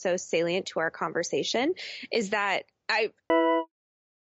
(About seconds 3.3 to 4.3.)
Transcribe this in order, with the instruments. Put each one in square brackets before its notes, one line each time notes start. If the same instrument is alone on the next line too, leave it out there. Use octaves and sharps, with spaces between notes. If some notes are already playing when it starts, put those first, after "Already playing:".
Already playing: [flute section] E4 B4 E5 B5